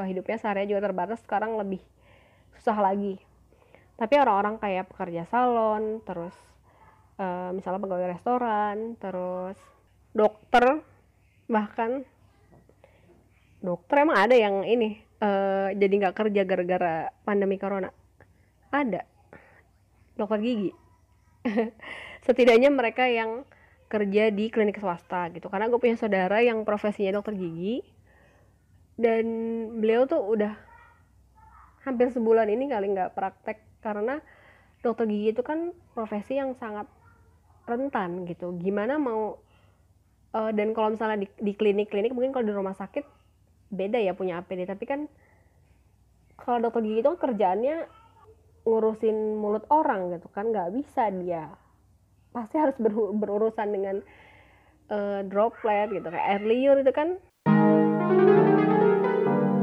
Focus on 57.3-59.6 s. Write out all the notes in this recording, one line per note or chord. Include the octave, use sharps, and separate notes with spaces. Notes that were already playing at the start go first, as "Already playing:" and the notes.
D#3 G#3 A#4
F4
F#4
G4
G#4
D#3 F#3 A3 A4
G4
G#4
A4
A#4
B4
D3 G3 A#3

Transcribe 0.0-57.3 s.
hidupnya sehari juga terbatas sekarang lebih susah lagi. Tapi orang-orang kayak pekerja salon terus uh, misalnya pegawai restoran terus dokter bahkan dokter emang ada yang ini uh, jadi nggak kerja gara-gara pandemi corona. Ada. Dokter gigi. Setidaknya mereka yang kerja di klinik swasta gitu. Karena gue punya saudara yang profesinya dokter gigi. Dan beliau tuh udah hampir sebulan ini kali nggak praktek. Karena dokter gigi itu kan profesi yang sangat rentan gitu. Gimana mau uh, dan kalau misalnya di, di klinik-klinik mungkin kalau di rumah sakit beda ya punya APD tapi kan kalau dokter gigi itu kan kerjaannya ngurusin mulut orang gitu kan nggak bisa dia. Pasti harus ber, berurusan dengan uh, droplet gitu kayak air liur itu kan